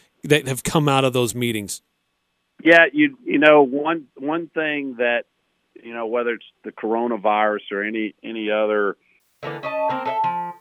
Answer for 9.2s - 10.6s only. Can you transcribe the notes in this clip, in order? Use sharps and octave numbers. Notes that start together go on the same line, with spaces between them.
D3 E3 A#3 D4
C#4 D#5 A5
A#3 C4 A#4
A4 B4 E5
F3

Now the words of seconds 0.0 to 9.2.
that have come out of those meetings. Yeah, you you know one one thing that you know whether it's the coronavirus or any any other